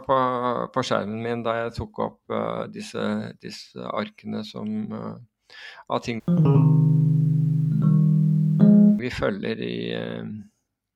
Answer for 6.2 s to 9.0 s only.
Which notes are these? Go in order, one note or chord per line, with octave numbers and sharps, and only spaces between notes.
F3
D#3
C#3
C3 D#3
G#3
D#3 G3
F3 G#3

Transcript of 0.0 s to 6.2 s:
på, på skjermen min da jeg tok opp uh, disse, disse, arkene som, uh, av ting